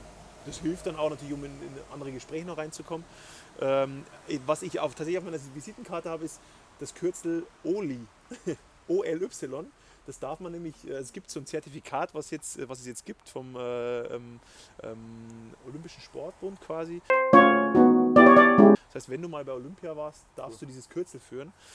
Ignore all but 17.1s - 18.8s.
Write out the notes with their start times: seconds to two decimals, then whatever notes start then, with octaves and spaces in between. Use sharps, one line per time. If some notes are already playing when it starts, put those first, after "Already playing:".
Already playing: C5
17.33 A3 C#4 F4 C#5
17.75 B3 D#4 F#4
18.16 B3 E4 G4 D5
18.26 C#5
18.36 D5
18.58 G#3 C#4 E4 G4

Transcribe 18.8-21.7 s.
Das heißt, wenn du mal bei Olympia warst, darfst du dieses Kürzel führen.